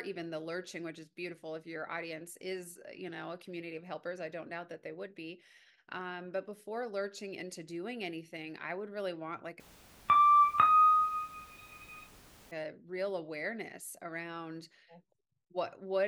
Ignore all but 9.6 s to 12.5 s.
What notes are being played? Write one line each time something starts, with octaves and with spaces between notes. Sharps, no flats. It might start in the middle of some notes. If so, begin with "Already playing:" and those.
D6
D#6